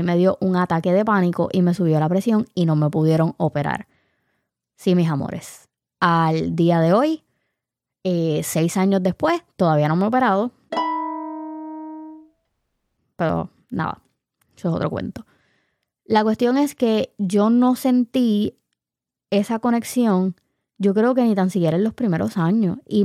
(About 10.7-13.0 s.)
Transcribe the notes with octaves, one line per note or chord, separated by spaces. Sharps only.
D#4 E5 B5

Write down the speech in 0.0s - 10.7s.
me dio un ataque de pánico y me subió la presión y no me pudieron operar. Sí, mis amores. Al día de hoy, eh, seis años después, todavía no me he operado,